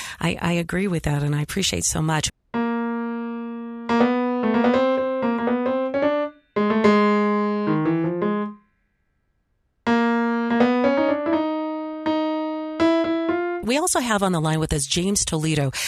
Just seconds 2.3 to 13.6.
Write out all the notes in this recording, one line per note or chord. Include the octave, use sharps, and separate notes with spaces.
A#3
A#3
B3
A3
A#3
B3
C4
C4
A#3
A#3
B3
C4
C#4
D4
G#3
A3
G#3
D#3
E3
F3
G#3
A#3
A#3
B3
C#4
D#4
D4
E4
D#4
D#4
E4
E4
F4